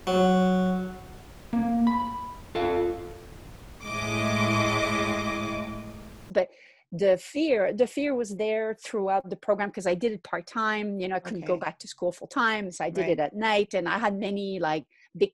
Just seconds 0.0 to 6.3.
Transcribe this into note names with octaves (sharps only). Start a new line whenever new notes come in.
F#3
A#3
B5
F4 A4 F5
A2 G#3 D#5 D6